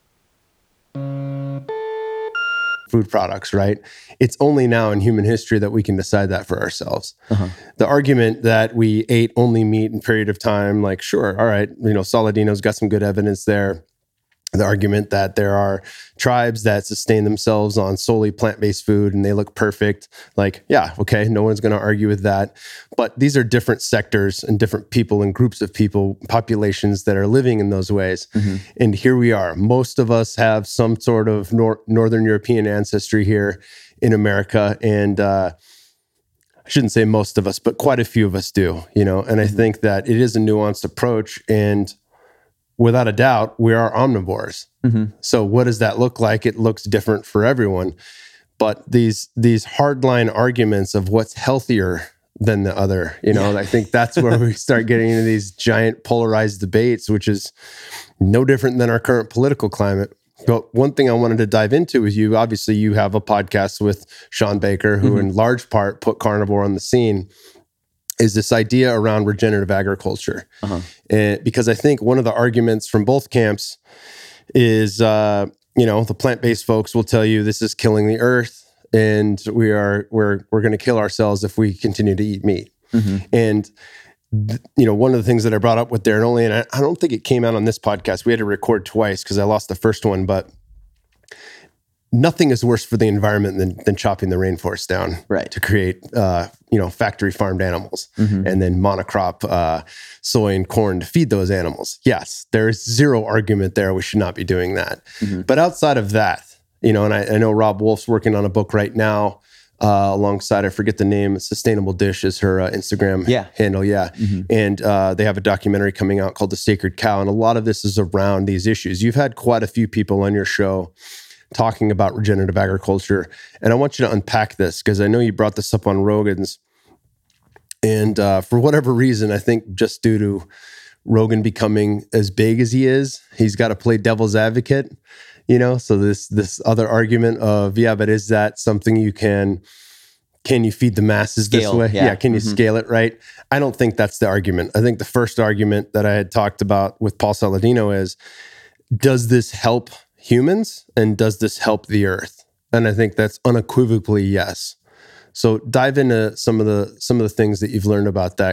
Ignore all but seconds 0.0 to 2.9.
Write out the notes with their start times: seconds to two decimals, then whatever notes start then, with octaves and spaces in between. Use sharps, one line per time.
0.95 C#3
1.69 A4
2.35 F6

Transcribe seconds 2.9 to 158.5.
food products, right? It's only now in human history that we can decide that for ourselves. Uh-huh. The argument that we ate only meat in period of time, like, sure, all right, you know, Saladino's got some good evidence there the argument that there are tribes that sustain themselves on solely plant-based food and they look perfect like yeah okay no one's going to argue with that but these are different sectors and different people and groups of people populations that are living in those ways mm-hmm. and here we are most of us have some sort of nor- northern european ancestry here in america and uh, I shouldn't say most of us, but quite a few of us do, you know. And I mm-hmm. think that it is a nuanced approach. And without a doubt, we are omnivores. Mm-hmm. So what does that look like? It looks different for everyone. But these these hardline arguments of what's healthier than the other, you know, yeah. I think that's where we start getting into these giant polarized debates, which is no different than our current political climate. But one thing I wanted to dive into with you, obviously, you have a podcast with Shawn Baker, who mm-hmm. in large part put carnivore on the scene is this idea around regenerative agriculture. Uh-huh. And because I think one of the arguments from both camps is, uh, you know, the plant-based folks will tell you this is killing the earth and we are we're we're going to kill ourselves if we continue to eat meat. Mm-hmm. And th- you know, one of the things that I brought up with Darren Ole, and I, I don't think it came out on this podcast. We had to record twice because I lost the first one, but nothing is worse for the environment than, than chopping the rainforest down right. to create uh, you know factory farmed animals mm-hmm. and then monocrop uh, soy and corn to feed those animals yes there's zero argument there we should not be doing that mm-hmm. but outside of that you know and I, I, know Robb Wolf's working on a book right now uh, alongside i forget the name sustainable dish is her uh, instagram yeah. handle yeah mm-hmm. and uh, they have a documentary coming out called the sacred cow and a lot of this is around these issues you've had quite a few people on your show talking about regenerative agriculture. And I want you to unpack this because I know you brought this up on Rogan's. And uh, for whatever reason, I think just due to Rogan becoming as big as he is, he's got to play devil's advocate. You know, so this this other argument of yeah, but is that something you can can you feed the masses scale, this way? Yeah, yeah can you mm-hmm. scale it right? I don't think that's the argument. I think the first argument that I had talked about with Paul Saladino is does this help humans and does this help the earth? And I think that's unequivocally yes. So dive into some of the some of the things that you've learned about that